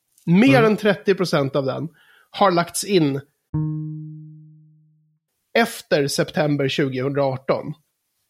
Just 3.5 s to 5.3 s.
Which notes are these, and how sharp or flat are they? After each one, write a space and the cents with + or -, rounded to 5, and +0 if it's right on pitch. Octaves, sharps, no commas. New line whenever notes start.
D#3 -15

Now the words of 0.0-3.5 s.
Mer än 30% av den har lagts in